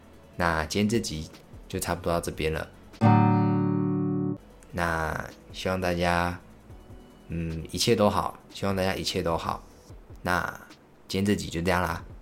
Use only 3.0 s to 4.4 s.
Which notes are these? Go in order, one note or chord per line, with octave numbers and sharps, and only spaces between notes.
A2 D3 F#3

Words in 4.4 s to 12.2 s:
那希望大家，嗯，一切都好，希望大家一切都好。那今天这集就这样啦，